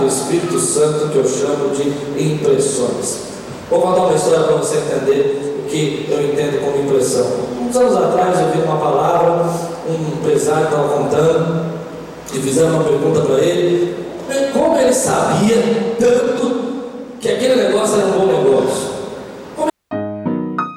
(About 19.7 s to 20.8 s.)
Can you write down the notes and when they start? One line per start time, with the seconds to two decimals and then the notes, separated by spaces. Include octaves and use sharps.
19.91 G#2 D#5
20.25 D#3 F#3 B3
20.58 D#6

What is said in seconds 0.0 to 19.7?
do Espírito Santo que eu chamo de impressões. Vou contar uma história para você entender o que eu entendo como impressão. Uns anos atrás eu vi uma palavra, um empresário estava contando, e fizeram uma pergunta para ele, como ele sabia tanto que aquele negócio era um bom negócio? Como